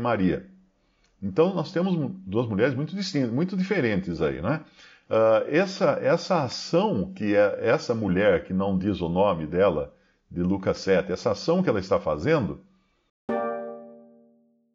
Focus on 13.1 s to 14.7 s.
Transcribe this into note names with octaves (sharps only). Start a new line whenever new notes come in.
A#3 G4 D5